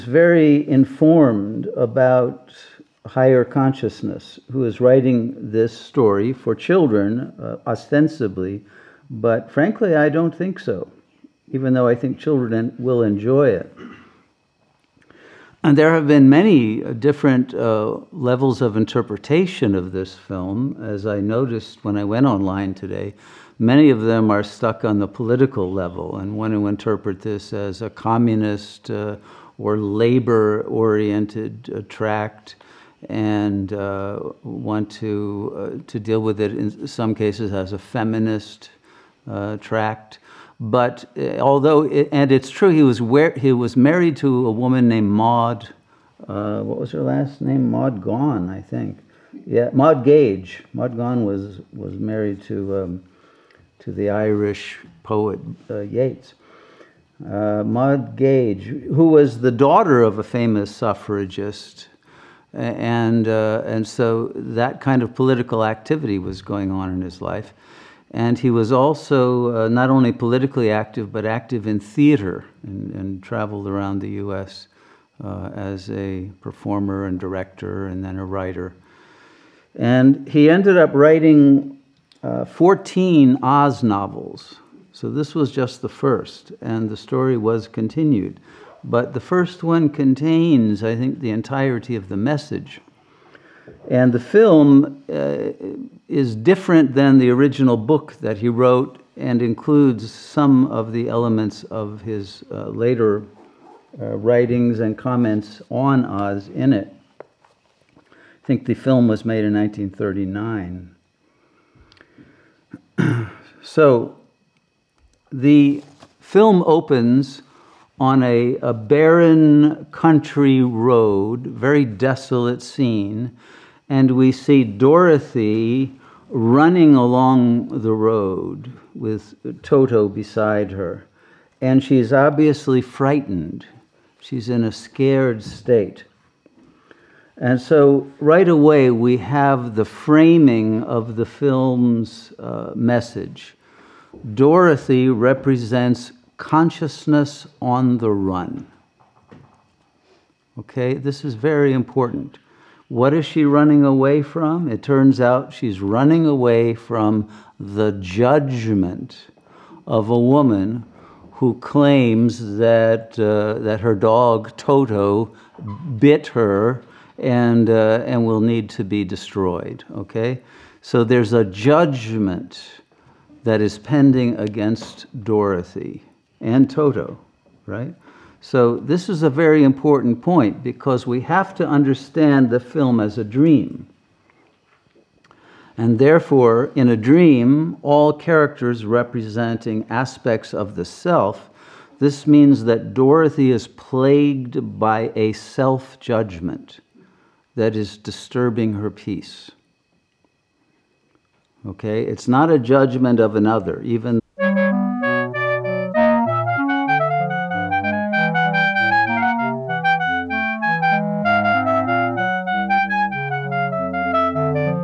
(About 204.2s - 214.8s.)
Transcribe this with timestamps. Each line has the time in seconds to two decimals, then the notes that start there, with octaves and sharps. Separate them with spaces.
204.39 G3 C#5
204.56 C#5
204.71 B3
205.02 B2 C#5
205.33 B2 D5
205.64 F#3 D5
205.95 A#3 D#5
206.26 A#2 E5
206.46 F5
206.57 C#4
206.68 F#5
206.88 D3 G5
207.00 E5
207.09 F5
207.20 F3
207.30 F#5
207.51 G2 F#5
207.71 G5
207.82 G#3 G5
207.91 G#5
208.12 E3 G5
208.33 F#5
208.44 G3
208.54 G5
208.75 A2 G5
208.91 G#5
209.06 A#3 G5
209.17 F5
209.22 F#5
209.37 C3 F5
209.68 E3 F#5
209.84 G5
209.99 F2 F#5
210.30 A3 G5
210.62 E3 G#5
210.81 G5
210.92 G#3
211.24 G#2 F5
211.44 F5
211.55 C4
211.65 E5
211.85 A#2 F5
212.17 F#3 F#5
212.47 C2 F#5
212.69 G5
212.79 C2
212.89 G#5
213.10 C#3 G5
213.31 F#5
213.41 F#3
213.51 F5
213.72 F2 E5
213.93 F5
214.03 F2
214.14 E5
214.34 D3 E5
214.55 D5
214.66 F3